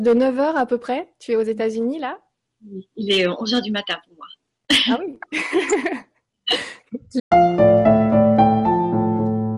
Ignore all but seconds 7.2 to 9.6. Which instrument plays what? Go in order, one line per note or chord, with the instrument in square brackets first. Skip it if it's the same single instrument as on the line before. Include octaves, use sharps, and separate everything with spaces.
[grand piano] F3 F5
A2 D5
A2 E5
A2 D5
A2 G5
F3 A5
A2
A2